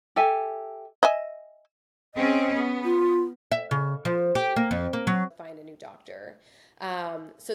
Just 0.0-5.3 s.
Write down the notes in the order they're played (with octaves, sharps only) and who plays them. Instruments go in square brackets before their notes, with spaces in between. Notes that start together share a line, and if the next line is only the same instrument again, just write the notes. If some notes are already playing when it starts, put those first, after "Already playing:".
[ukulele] G4 A4 E5 G#5
[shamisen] D#5 E5 G#5
[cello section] C4 C#4 G#4 [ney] D#5
[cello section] B3
[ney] F4
[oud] E5
C#3
F3
G4
A#3
F2
A#3
F#3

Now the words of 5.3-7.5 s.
find a new doctor. Um, so,